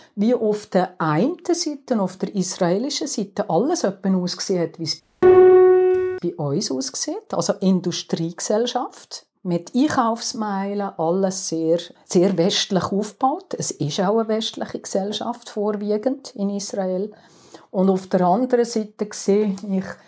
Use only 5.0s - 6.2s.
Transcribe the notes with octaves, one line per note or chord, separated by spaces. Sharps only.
F#4